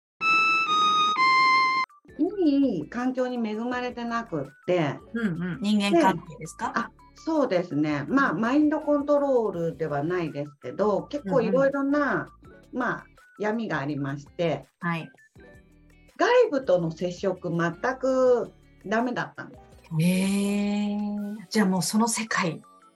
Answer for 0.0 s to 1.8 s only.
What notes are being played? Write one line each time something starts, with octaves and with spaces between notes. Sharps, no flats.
E6
D#6
C6